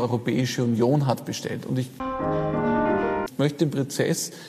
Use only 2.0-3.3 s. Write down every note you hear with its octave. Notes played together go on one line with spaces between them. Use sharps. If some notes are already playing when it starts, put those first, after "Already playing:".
Already playing: C4
F2 D#3 G#3
A#2 G#3 D4
D4
D#4
G#2 G3 F4
A#4